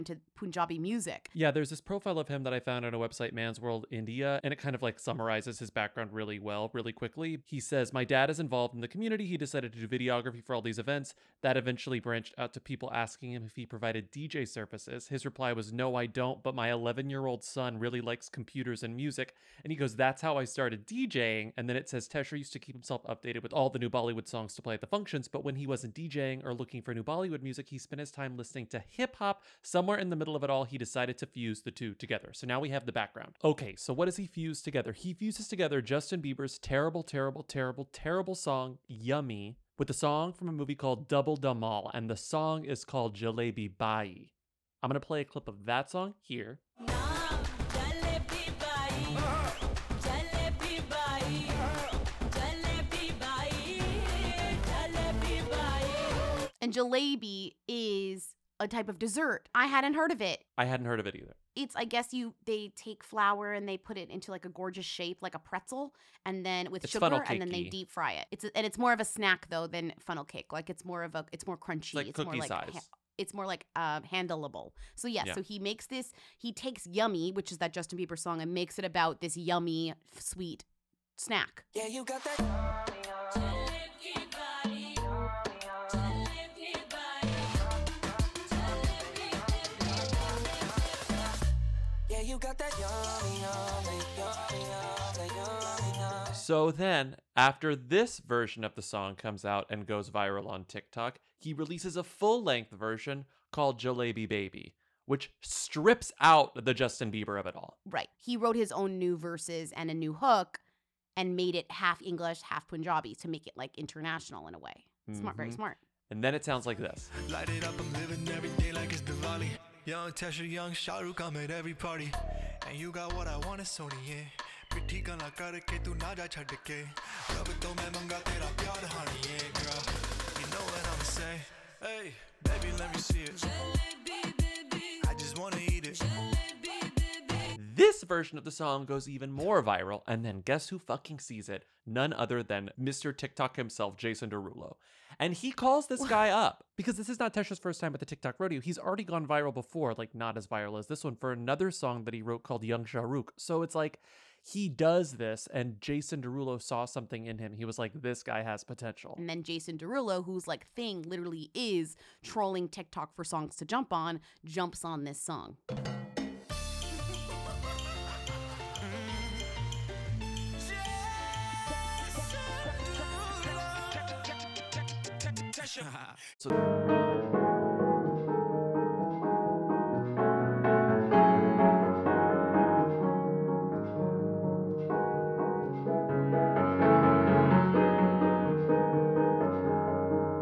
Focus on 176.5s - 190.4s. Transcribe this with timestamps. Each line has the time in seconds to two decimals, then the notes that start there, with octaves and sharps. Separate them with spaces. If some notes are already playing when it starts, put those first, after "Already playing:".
Already playing: G#2 D#3 A3 D#4
176.61 G#2
176.85 D#3 A3 D#4
177.09 A2
177.33 E3 G#3 B3 F#4
177.56 A2
177.79 E3 G#3 B3 F#4
178.03 D#3
178.27 G#3 D#4 A4
178.51 D#3
178.74 G#3 D#4 A4
178.98 E3
179.22 G#3 D#4 F#4
179.46 E3
179.69 G#3 D#4 F#4
179.92 B2
180.17 A3 C#4 F#4
180.40 B2
180.64 A3 C#4 F#4
180.88 A2
181.11 F#3 C#4 E4 G#4
181.35 A2
181.58 F#3 C#4 E4 G#4
181.82 F#2
182.05 E3 G#3 D#4 F#4
182.30 F#2
182.53 E3 G#3 D#4 F#4
182.77 D#3
183.00 F#3 C#4
183.24 D#3
183.48 F#3 C#4
183.71 G#2
183.96 D#3 F#3
184.19 G#2
184.43 D#3 F#3
184.67 D#3
184.90 G#3 D#4 F#4 B4
185.14 D#3
185.37 G#3 D#4 F#4 B4
185.61 C#3
185.85 G#3 B3 E4
186.09 C#3
186.32 G#3 B3 E4
186.56 F#2
186.79 C#3 E3 A3
187.03 F#2
187.27 C#3 E3 A3
187.50 F#3
187.74 B3 D#4 G#4
187.98 F#3
188.21 B3 D#4 G#4
188.45 D#3
188.69 G#3 B3 D#4
188.93 D#3
189.16 G#3 B3 D#4
189.40 F#2
189.63 D#3 G#3 D#4
189.87 F#2
190.11 D#3 G#3 D#4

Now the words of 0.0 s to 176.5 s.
into Punjabi music. Yeah, there's this profile of him that I found on a website, Man's World India, and it kind of like summarizes his background really well, really quickly. He says, My dad is involved in the community. He decided to do videography for all these events. That eventually branched out to people asking him if he provided DJ services. His reply was, No, I don't, but my 11 year old son really likes computers and music. And he goes, That's how I started DJing. And then it says, Tesher used to keep himself updated with all the new Bollywood songs to play at the functions, but when he wasn't DJing or looking for new Bollywood music, he spent his time listening to hip hop. Somewhere in the middle of it all, he decided to fuse the two together. So now we have the background. Okay, so what does he fuse together? He fuses together Justin Bieber's terrible, terrible, terrible, terrible song, Yummy, with the song from a movie called Double Dhamaal, and the song is called Jalebi Bai. I'm gonna play a clip of that song here. Jalebi is a type of dessert. I hadn't heard of it. I hadn't heard of it either. It's I guess you they take flour and they put it into like a gorgeous shape like a pretzel and then with It's sugar and then they cakey. deep fry it. It's a, and it's more of a snack though than funnel cake. Like it's more of a it's more crunchy. like more cookie like size. it's more like um, handleable. So yeah, Yeah. so he makes this. He takes "Yummy," which is that Justin Bieber song, and makes it about this yummy, f- sweet snack. Yeah, you got that. So then, after this version of the song comes out and goes viral on TikTok, he releases a full length version called Jalebi Baby, which strips out the Justin Bieber of it all. Right. He wrote his own new verses and a new hook, and made it half English, half Punjabi to make it like international in a way. Smart, very Mhm. smart. And then it sounds like this. Light it up, I'm living every day like it's Diwali. Young Tesher, young Shahrukh, I'm at every party. And you got what I want, it's Sony, yeah. ਕਰਕੇ ਤੂੰ ਨਾ ਜਾ ਛੱਡ ਕੇ ਰੱਬ ਤੋਂ ਮੈਂ ਮੰਗਾ ਤੇਰਾ ਪਿਆਰ you know what um this version of the song goes even more viral and then guess who fucking sees it? None other than mr tiktok himself jason derulo. And he calls this guy up. Because this is not Tesher's first time at the TikTok rodeo. He's already gone viral before, like not as viral as this one, for another song that he wrote called Young Shahrukh. So it's like he does this, and Jason Derulo saw something in him. He was like, this guy has potential. And then Jason Derulo, whose like thing literally is trolling TikTok for songs to jump on, jumps on this song. So